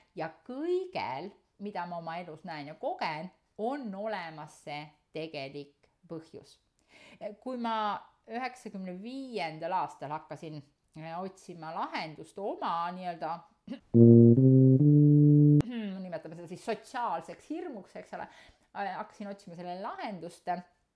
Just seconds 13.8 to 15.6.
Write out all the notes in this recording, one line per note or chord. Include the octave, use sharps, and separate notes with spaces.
A#2
C3
D3